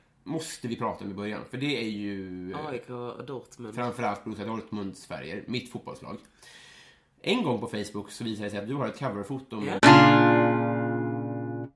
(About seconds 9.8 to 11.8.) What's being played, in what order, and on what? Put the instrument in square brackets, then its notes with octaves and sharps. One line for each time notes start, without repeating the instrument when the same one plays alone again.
[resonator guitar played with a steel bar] A#2 C#3 D4 F4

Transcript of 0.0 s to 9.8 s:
måste vi prata om i början, för det är ju... eh, AIK och Dortmund. framförallt Borussia Dortmunds färger, mitt fotbollslag. En gång på Facebook så visade det sig att du har ett coverfoto med Ja.